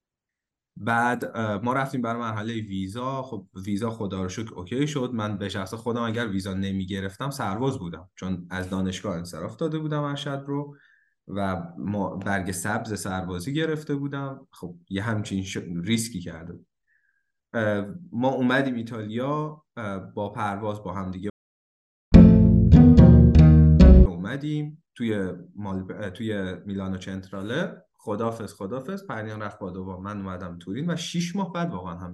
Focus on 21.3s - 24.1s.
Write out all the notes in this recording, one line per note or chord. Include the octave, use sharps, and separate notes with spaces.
A1 F2 F3 A3
E2 D#3 A#3 B3
D#2 B2 D#3 F3
D#2 D#3
F1 C2 F#3